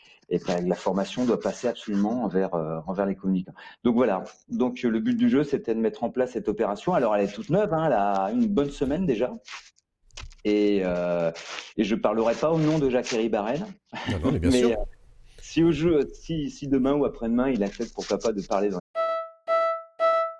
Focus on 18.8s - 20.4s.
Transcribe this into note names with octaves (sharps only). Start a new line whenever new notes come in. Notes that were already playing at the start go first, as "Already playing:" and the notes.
E5
E5
E5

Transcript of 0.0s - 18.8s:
que la formation doit passer absolument envers euh, envers les communicants. Donc voilà. Donc le but du jeu, c'était de mettre en place cette opération. Alors elle est toute neuve, hein, elle a une bonne semaine déjà. Et, euh, et je parlerai pas au nom de Jacques-Héry Barrel. Non, mais bien sûr. Euh, si, au jeu, si, si demain ou après-demain il accepte pourquoi pas de parler dans